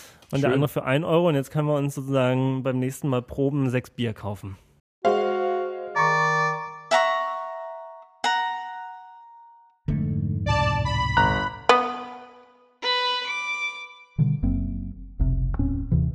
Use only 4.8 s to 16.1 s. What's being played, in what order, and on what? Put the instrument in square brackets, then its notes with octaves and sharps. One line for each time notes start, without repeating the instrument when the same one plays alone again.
[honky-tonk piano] G#3 F5 [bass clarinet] F#4 [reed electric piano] C5
[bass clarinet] D#3 [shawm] D5 [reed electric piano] A#5 C#6
[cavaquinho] E5 F#5 A#5 C#6
F#5 A#5
[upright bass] F2 G#2 [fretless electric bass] D3 A3
[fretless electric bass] C#2 A2 C3 [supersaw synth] D5 A5
[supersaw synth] B5
[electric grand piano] G1 A#5 F#6
[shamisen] B3
[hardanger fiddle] B4 B5
D6
[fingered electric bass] B2 D3 D#3 G3
F#1 F#2 A#3 C4
F1 B1 C3
D#1 A2 C4 C#4
D#2 C3 E3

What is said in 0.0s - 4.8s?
und Schön. der andere für ein Euro. Und jetzt können wir uns sozusagen beim nächsten Mal proben sechs Bier kaufen.